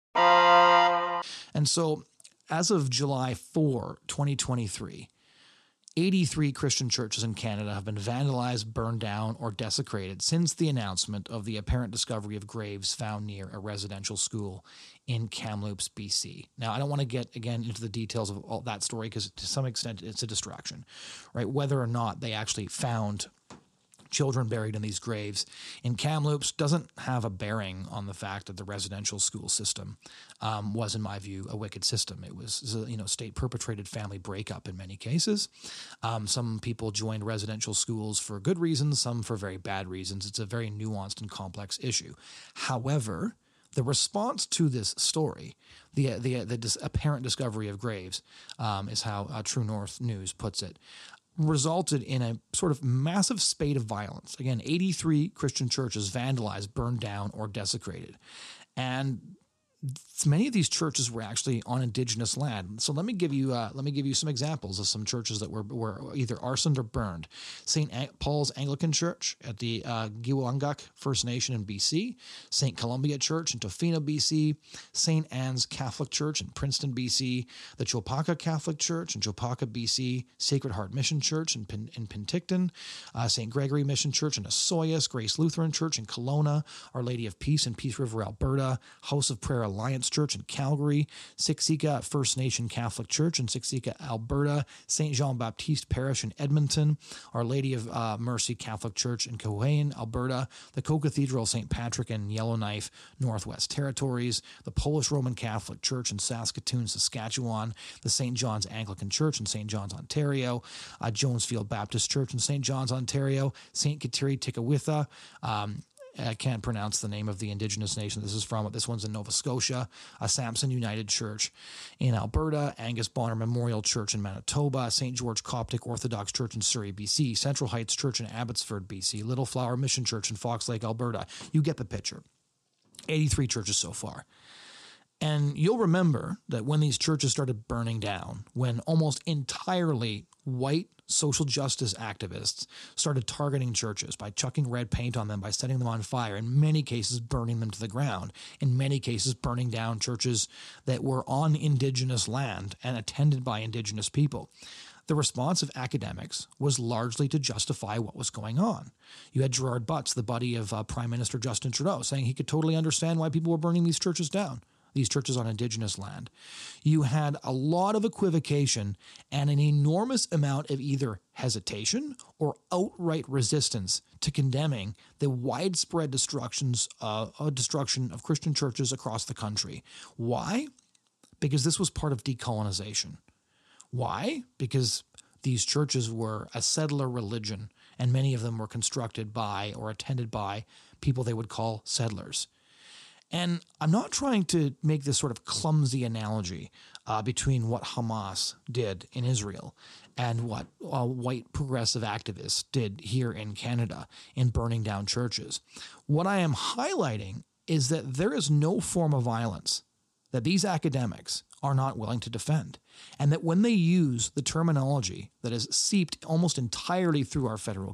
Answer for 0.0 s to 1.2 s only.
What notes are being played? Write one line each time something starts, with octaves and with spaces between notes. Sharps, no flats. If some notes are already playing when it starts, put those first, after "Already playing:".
F3 F5 A#5 B5